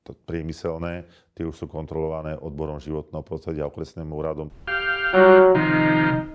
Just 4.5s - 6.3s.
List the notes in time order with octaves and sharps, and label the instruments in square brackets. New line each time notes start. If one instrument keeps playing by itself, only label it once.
[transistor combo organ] G4 F5
[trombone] F#3 [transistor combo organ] G3 F4 F#4
[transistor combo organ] C3 D#3 F3 [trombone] D#4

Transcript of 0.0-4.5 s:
priemyselné, tie už sú kontrolované odborom životného prostredia a okresným úradom.